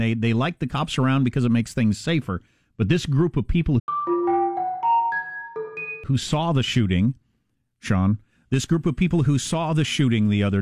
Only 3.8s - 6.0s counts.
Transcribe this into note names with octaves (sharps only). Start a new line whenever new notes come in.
D6
F4
G5
F#5
A#5
G#6
A4
D#7